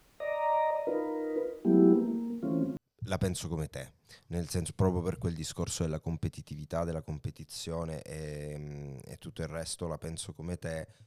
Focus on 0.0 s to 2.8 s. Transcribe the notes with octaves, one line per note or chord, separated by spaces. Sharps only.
D5 D#5 A#5
D#4 F4 A#4 B4
F#3 G#3 A3 B3 E4 G4
A#3
E3 A3 C4 C#4 F4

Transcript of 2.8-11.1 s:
la penso come te, nel senso proprio per quel discorso della competitività, della competizione e, e tutto il resto la penso come te,